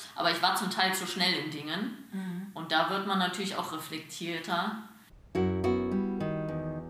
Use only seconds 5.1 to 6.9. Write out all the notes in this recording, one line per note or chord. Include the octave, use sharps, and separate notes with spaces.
F#2 E4 F#4
B3 E4 F#4
G3
D#3
E2